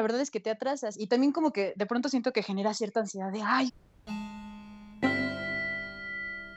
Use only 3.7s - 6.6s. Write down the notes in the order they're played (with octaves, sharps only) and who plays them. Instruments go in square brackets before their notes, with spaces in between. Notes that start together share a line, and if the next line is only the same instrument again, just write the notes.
[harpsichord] G#3 A5
[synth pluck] G1 C4 [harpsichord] G3 E4 [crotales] F6 B6